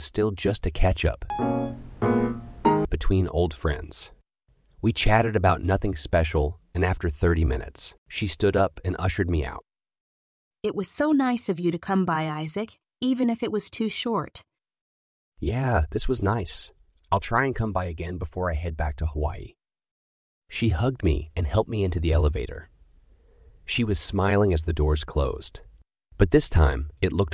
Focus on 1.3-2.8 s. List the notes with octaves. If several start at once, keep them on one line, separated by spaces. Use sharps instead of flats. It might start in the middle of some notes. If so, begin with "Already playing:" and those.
Already playing: G#5
B2 A#3 C#4
A#2 G#3 B3
D#3 G#3 A#5